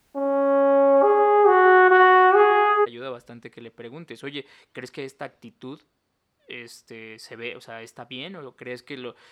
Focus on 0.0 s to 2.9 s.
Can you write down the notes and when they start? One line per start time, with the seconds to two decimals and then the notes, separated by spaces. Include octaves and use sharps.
0.16 C#4
1.03 G#4
1.47 F#4
1.91 F#4
2.35 G#4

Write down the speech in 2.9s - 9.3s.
ayuda bastante que le preguntes, oye, ¿crees que esta actitud este se ve, o sea, está bien o crees que lo